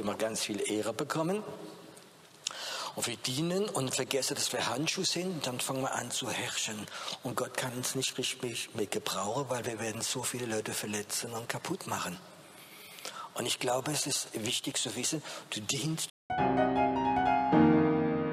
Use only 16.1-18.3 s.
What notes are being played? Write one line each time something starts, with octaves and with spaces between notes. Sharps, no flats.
F#5
C2 C3 F#3 C4 F5 G#5
D#5 F#5
F5 G#5
A#5
G#5
F#5
F5 G#5
F#1 F2 D#3 A#3 D#4